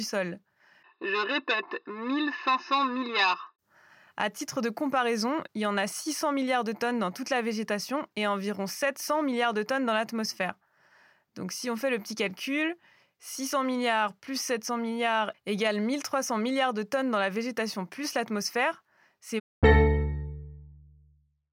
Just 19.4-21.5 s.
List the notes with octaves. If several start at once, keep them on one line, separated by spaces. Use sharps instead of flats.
D2 A4 A#6 C#7